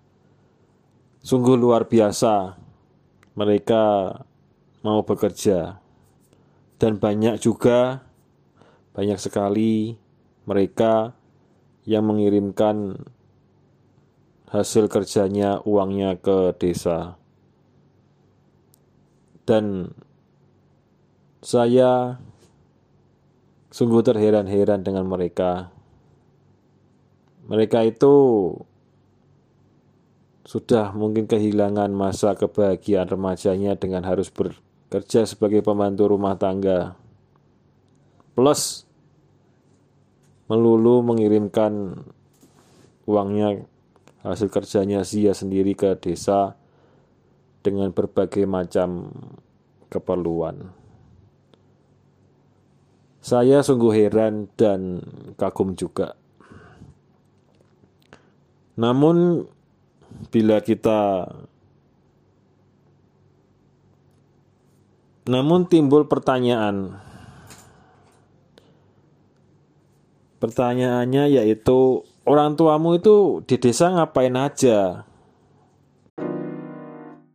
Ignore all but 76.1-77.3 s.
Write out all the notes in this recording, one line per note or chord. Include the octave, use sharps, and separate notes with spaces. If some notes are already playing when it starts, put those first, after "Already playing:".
D#3 F#3 B3 D4 F4